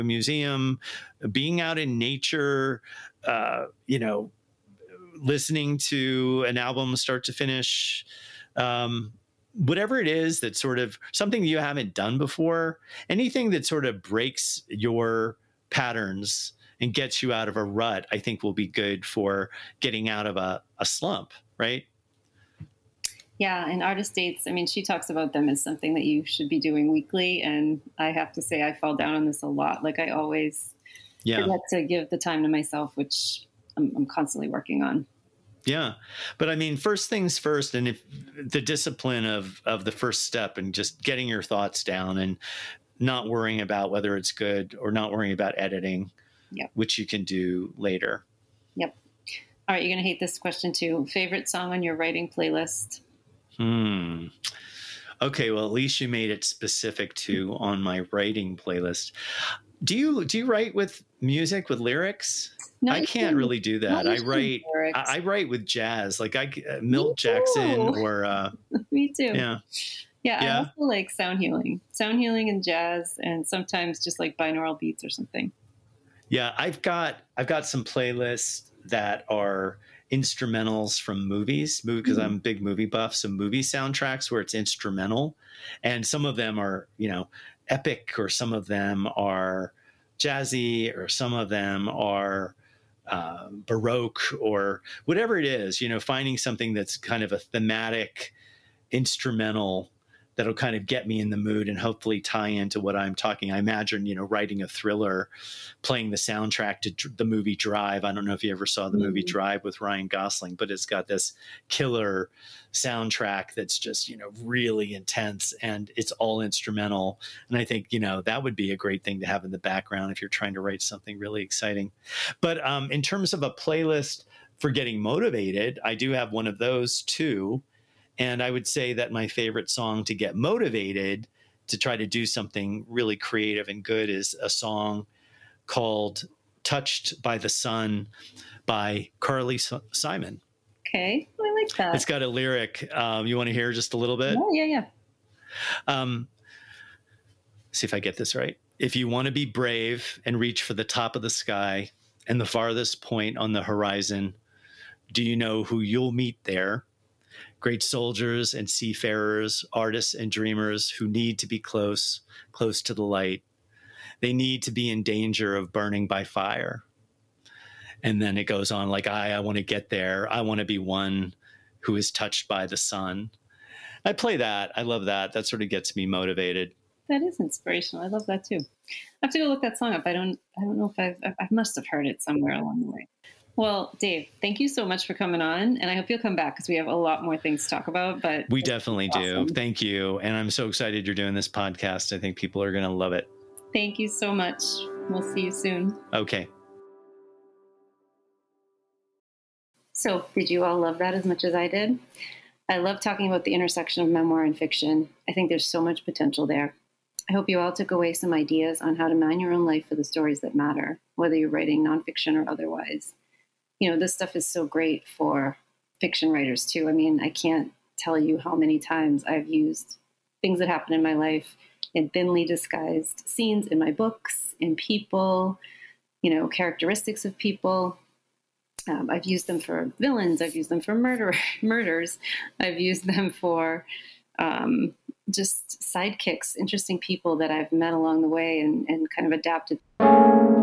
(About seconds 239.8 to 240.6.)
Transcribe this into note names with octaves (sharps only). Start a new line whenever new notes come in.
A3 A#3 C#4 G#4